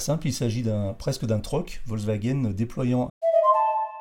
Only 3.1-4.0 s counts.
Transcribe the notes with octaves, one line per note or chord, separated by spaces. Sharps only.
E5
D#5
C6
A5